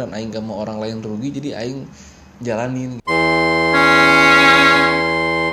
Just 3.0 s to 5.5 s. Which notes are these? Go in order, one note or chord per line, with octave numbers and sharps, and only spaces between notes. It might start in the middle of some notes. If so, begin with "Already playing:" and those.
E2 C6
C#4